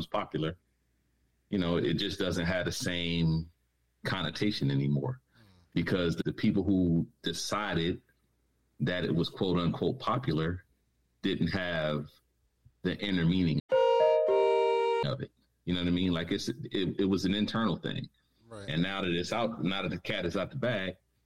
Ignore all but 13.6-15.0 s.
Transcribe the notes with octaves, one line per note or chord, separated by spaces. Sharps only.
A#4 C5
D#5
G4 A#4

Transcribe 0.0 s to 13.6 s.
popular you know it just doesn't have the same connotation anymore because the people who decided that it was quote unquote popular didn't have the inner meaning